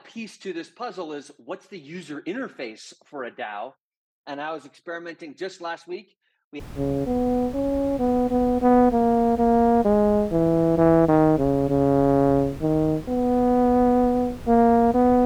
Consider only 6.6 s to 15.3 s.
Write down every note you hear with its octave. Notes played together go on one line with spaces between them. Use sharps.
C#3
B3
C#4
B3
B3
B3
A#3
A#3
G#3
E3
E3
D#3
C#3
C#3
D#3
B3
A#3
B3